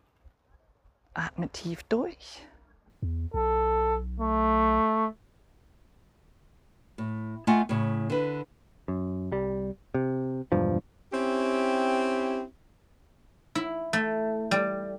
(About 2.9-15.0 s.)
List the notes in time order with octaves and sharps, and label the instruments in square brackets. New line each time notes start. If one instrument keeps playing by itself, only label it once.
[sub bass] E2
[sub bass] B1 [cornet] A4
[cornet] A3
[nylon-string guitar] A2
A3 F4 D#5 F#5 G#5
A2 C#3
D3 B4
[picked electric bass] F#2
C2 G3
C3
E1 G2 F3
[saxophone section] C4 C#4 E4 G4
[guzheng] E4
A3
G3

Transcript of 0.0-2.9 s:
Atme tief durch.